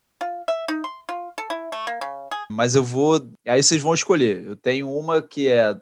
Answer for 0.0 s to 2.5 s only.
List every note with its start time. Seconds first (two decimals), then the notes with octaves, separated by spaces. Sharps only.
0.21 F4
0.48 E5
0.68 D#4
0.84 C6
1.09 F4
1.38 A4
1.50 E4
1.72 A3
1.87 A#3
2.01 C#3
2.31 G#4